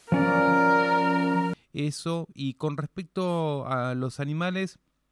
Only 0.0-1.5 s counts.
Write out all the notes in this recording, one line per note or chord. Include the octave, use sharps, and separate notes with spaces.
F3 C#4 A#4 D5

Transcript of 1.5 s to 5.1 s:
eso. Y con respecto a los animales,